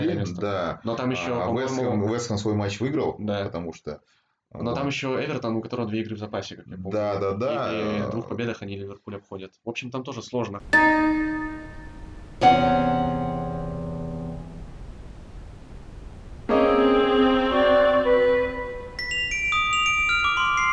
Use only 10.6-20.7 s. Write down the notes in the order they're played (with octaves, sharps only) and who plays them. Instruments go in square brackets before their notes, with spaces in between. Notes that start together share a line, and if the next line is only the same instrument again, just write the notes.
[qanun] D#4 [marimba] A6
[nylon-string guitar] E2 C3 C#4 F#5
[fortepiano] A#3 C#4 D#5 [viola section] C4 [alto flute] G#4
[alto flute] F#4 [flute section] D5 C#6
[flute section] B4
[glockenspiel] B6
F7
D7
D#6
F7
D7
F6
D6
C6
C7